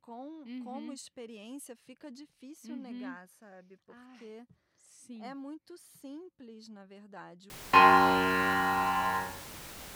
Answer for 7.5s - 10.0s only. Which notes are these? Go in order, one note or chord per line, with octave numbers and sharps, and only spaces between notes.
F#2 G5 A5 C6 C#6 D#7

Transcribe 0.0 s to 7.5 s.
com, Uhum. como experiência, fica difícil Uhum. negar, sabe? Ai, Porque Sim. é muito simples, na verdade.